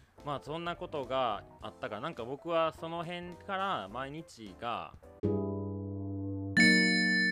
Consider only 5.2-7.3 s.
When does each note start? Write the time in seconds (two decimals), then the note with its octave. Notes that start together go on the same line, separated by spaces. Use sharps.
5.23 G2 G3 E4 G#4
6.57 F#3 A#3 D#4 A6 C#7